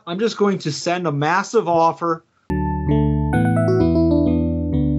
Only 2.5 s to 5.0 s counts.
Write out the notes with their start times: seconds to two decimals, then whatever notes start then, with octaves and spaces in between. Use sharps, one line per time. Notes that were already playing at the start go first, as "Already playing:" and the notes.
Already playing: D2 D3 F#3 A5
2.87 D2 D3 A3
3.33 A2 E3 B3 F#5
3.45 F#5
3.56 E5
3.68 F#4
3.80 E2 E3 B3 E4
3.95 E4
4.11 D4
4.26 E2 E3 B3
4.73 D2 D3 B3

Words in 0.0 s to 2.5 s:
I'm just going to send a massive offer